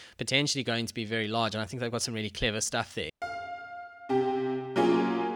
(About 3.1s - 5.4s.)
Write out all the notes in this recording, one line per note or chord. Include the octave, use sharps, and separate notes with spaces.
F5
C3 G4
F#3 A#3 C#4 F4 G#4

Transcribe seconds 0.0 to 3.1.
potentially going to be very large. And I think they've got some really clever stuff there.